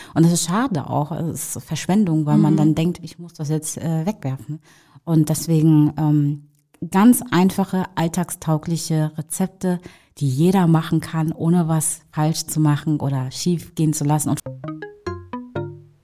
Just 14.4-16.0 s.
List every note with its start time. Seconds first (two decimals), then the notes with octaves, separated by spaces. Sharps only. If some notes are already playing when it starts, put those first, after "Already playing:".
14.46 C3
14.64 D#3 D#4
14.82 G#4
15.06 F#2 F4 C6 F6 G#6
15.33 B3
15.55 G#2 D3 F4 A#5